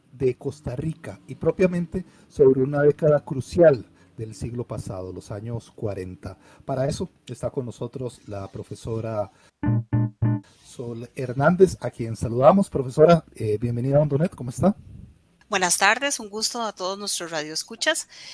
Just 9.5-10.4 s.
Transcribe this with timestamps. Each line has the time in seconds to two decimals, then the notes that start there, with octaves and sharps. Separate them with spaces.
9.63 A#2 G#3 D4
9.93 A#2 G#3 D4
10.22 A#2 G#3 D4